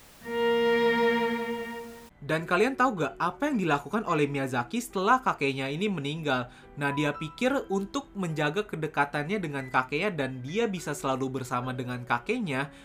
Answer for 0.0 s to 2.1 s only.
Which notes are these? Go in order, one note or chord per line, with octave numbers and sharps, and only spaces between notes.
A#3 A#4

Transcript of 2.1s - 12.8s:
Dan kalian tahu gak apa yang dilakukan oleh Miyazaki setelah kakeknya ini meninggal? Nah, dia pikir untuk menjaga kedekatannya dengan kakeknya dan dia bisa selalu bersama dengan kakeknya,